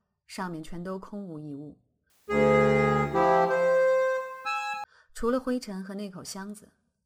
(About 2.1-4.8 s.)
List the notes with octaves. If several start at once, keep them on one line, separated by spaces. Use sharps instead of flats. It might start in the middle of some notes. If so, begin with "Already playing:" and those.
D2 G#4
F3 E4 G4
C5
G#5 E6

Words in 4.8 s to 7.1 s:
除了灰尘和那口箱子。